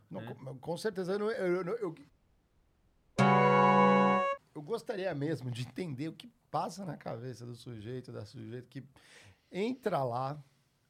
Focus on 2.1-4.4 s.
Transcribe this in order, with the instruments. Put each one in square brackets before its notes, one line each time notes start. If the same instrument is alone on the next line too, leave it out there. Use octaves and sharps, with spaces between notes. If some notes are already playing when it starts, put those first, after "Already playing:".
[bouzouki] C#3 [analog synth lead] G3 [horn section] F#4 B4 [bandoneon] C#5